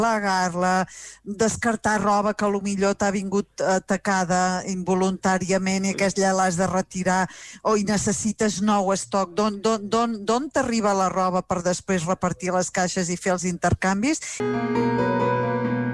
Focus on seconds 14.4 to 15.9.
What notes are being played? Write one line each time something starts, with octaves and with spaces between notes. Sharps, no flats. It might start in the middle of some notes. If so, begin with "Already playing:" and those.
Already playing: B2 G#4
A#3
B2 A#4
F#3 B4
B2 B4
A#3
B2